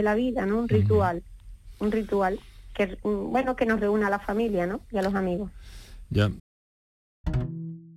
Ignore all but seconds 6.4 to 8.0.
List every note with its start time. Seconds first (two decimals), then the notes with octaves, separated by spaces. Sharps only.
7.26 D#3
7.33 B2
7.40 E3